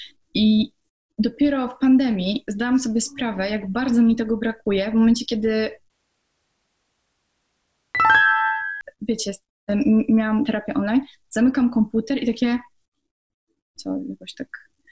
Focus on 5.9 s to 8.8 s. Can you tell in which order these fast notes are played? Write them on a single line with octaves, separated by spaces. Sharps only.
B6 E6 A5 G6 G#6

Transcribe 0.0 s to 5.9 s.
i dopiero w pandemii zdałam sobie sprawę, jak bardzo mi tego brakuje. W momencie, kiedy,